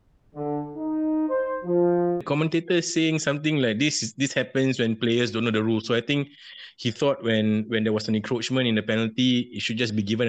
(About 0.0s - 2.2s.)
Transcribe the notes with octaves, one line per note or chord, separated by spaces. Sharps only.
D3
D#4
C5
F3